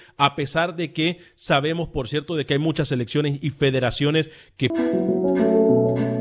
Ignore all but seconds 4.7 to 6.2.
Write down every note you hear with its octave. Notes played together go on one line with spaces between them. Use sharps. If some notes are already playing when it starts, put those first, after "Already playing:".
Already playing: E4
B3
F#3
F#3
C#4
A3
A4
B2
C#4
A3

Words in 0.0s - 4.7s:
A pesar de que sabemos, por cierto, de que hay muchas selecciones y federaciones que